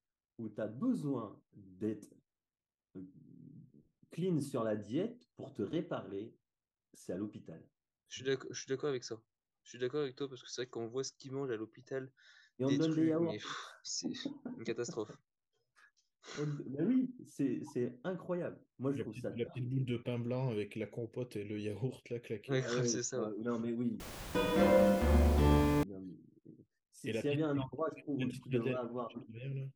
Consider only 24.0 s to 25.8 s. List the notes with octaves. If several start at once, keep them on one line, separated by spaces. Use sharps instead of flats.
D#4 B4
G3 F4 C5
D2 B3
D3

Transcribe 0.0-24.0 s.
où tu as besoin d'être euh, clean sur la diète pour te réparer, c'est à l'hôpital. je suis d'accord, avec ça. Je suis d'accord avec toi parce que c'est vrai qu'on voit ce qu'ils mangent à l'hôpital, Et on des te donne des trucs, yaourts. mais pff, c'est une catastrophe. Oui, c'est incroyable. Moi, je La trouve petite, ça la petite boule de pain blanc avec la compote et le yaourt là claqué. Ouais, Ah ouais, c'est ça. ouais, non, mais oui.